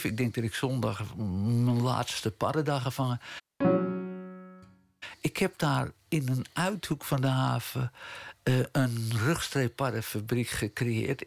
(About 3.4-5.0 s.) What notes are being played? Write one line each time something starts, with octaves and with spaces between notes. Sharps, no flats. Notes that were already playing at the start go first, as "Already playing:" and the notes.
F#3 C#4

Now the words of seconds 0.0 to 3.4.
Ik denk dat ik zondag mijn laatste paddendag gevangen.